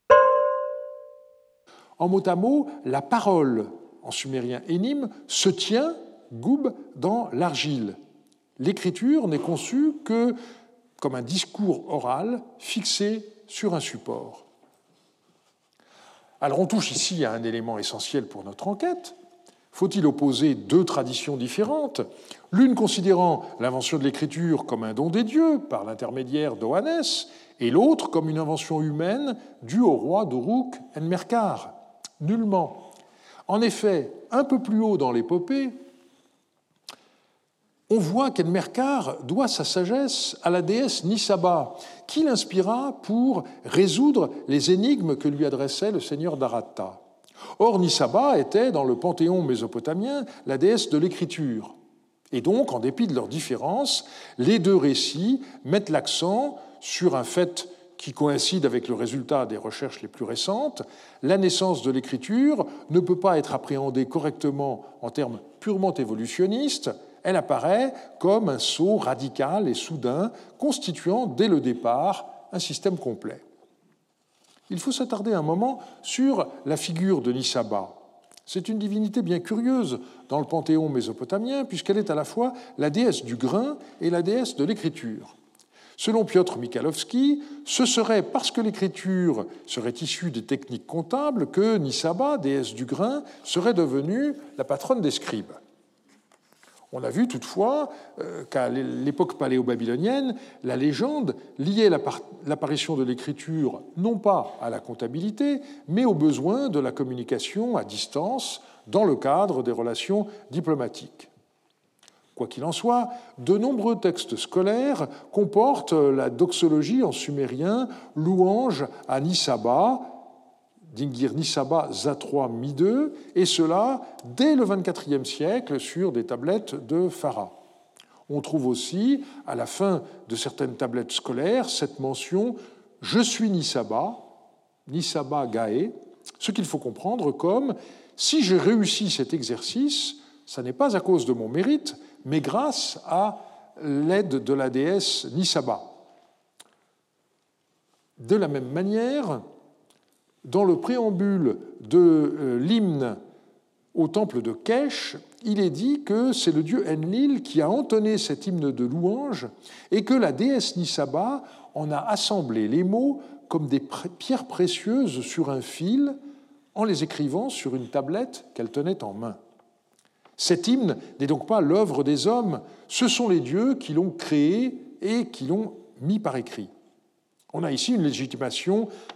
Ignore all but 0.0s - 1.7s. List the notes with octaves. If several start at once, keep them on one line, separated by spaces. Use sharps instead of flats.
A#4 C5 D5 C6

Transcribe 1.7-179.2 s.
En mot à mot, la parole, en sumérien énime, se tient, goub, dans l'argile. L'écriture n'est conçue que comme un discours oral fixé sur un support. Alors on touche ici à un élément essentiel pour notre enquête. Faut-il opposer deux traditions différentes, l'une considérant l'invention de l'écriture comme un don des dieux par l'intermédiaire d'Oannes, et l'autre comme une invention humaine due au roi d'Uruk Enmerkar? Nullement. En effet, un peu plus haut dans l'épopée, on voit qu'Enmerkar doit sa sagesse à la déesse Nisaba, qui l'inspira pour résoudre les énigmes que lui adressait le seigneur d'Aratta. Or, Nisaba était, dans le panthéon mésopotamien, la déesse de l'écriture. Et donc, en dépit de leurs différences, les deux récits mettent l'accent sur un fait qui coïncide avec le résultat des recherches les plus récentes, la naissance de l'écriture ne peut pas être appréhendée correctement en termes purement évolutionnistes, elle apparaît comme un saut radical et soudain, constituant dès le départ un système complet. Il faut s'attarder un moment sur la figure de Nisaba. C'est une divinité bien curieuse dans le panthéon mésopotamien, puisqu'elle est à la fois la déesse du grain et la déesse de l'écriture. Selon Piotr Mikalovski, ce serait parce que l'écriture serait issue des techniques comptables que Nisaba, déesse du grain, serait devenue la patronne des scribes. On a vu toutefois euh, qu'à l'époque paléo-babylonienne, la légende liait l'apparition de l'écriture non pas à la comptabilité, mais aux besoins de la communication à distance dans le cadre des relations diplomatiques. Quoi qu'il en soit, de nombreux textes scolaires comportent la doxologie en sumérien, louange à Nisaba, Dingir Nisaba Zatroa Mi2, et cela dès le XXIVe siècle sur des tablettes de Farah. On trouve aussi, à la fin de certaines tablettes scolaires, cette mention Je suis Nisaba, Nisaba Gae, ce qu'il faut comprendre comme si j'ai réussi cet exercice, ce n'est pas à cause de mon mérite, mais grâce à l'aide de la déesse Nisaba. De la même manière, dans le préambule de euh, l'hymne au temple de Kesh, il est dit que c'est le dieu Enlil qui a entonné cet hymne de louange et que la déesse Nisaba en a assemblé les mots comme des pierres précieuses sur un fil en les écrivant sur une tablette qu'elle tenait en main. Cet hymne n'est donc pas l'œuvre des hommes, ce sont les dieux qui l'ont créé et qui l'ont mis par écrit. On a ici une légitimation